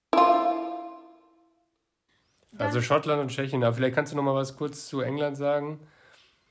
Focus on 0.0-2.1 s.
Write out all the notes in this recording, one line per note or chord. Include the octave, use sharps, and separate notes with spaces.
E4 F4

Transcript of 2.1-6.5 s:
Dann also Schottland und Tschechien. Aber vielleicht kannst du noch mal was kurz zu England sagen.